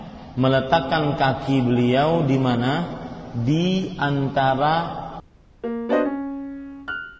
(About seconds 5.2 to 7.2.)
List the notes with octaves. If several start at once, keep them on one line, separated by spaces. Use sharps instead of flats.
A#3
B3 D4 F#4 C5 D#5
C#4
F6 F#6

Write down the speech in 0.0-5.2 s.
Meletakkan kaki beliau di mana? Di antara